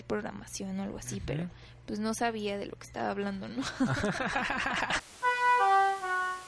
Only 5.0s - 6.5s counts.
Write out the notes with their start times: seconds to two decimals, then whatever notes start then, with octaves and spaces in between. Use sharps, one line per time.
5.23 B4
5.59 G4
6.00 F#4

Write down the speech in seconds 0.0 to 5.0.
programación o algo así, pero pues no sabía de lo que estaba hablando, ¿no?